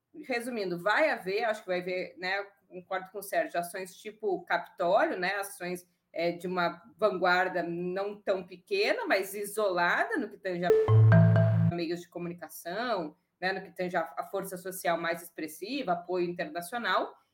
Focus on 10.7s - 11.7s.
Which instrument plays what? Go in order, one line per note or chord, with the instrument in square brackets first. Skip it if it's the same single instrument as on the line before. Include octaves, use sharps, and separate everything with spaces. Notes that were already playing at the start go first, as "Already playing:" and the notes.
Already playing: [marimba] A4
A2
E3
E3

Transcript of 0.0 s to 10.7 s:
resumindo, vai haver, acho que vai haver, né, concordo com o Sérgio, ações tipo Capitólio, né, ações é, de uma vanguarda não tão pequena, mas isolada no que tange a